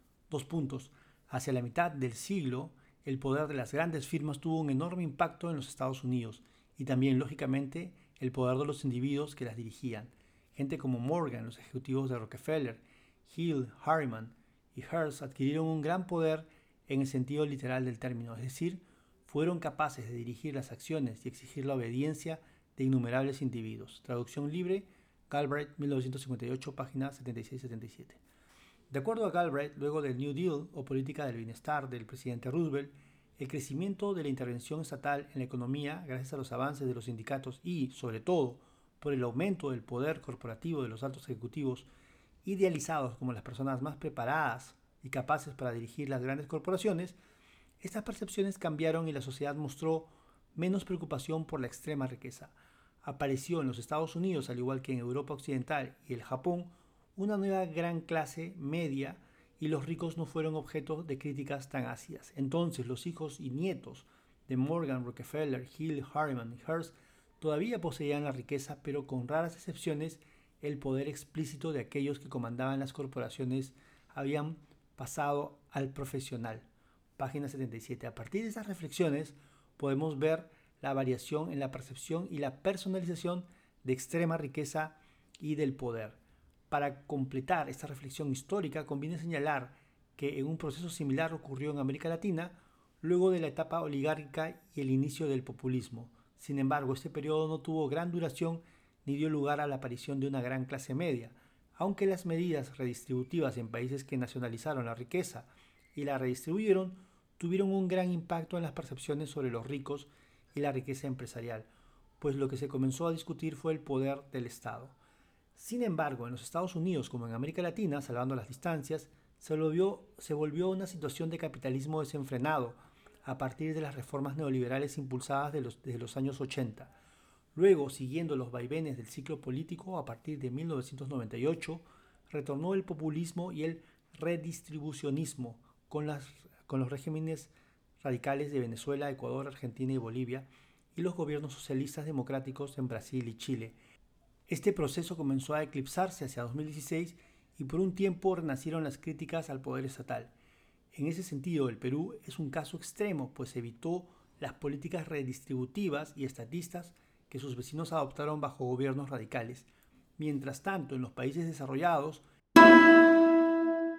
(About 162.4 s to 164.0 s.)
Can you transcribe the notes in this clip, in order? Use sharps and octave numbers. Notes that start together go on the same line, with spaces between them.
E4